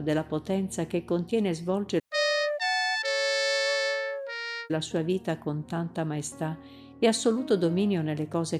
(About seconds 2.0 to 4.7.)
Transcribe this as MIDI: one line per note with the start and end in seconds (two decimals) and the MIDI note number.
2.13 2.60 74
2.13 2.46 75
2.60 2.95 78
2.60 3.02 81
3.04 4.17 69
3.04 4.26 73
4.28 4.63 70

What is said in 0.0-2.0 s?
della potenza che contiene e svolge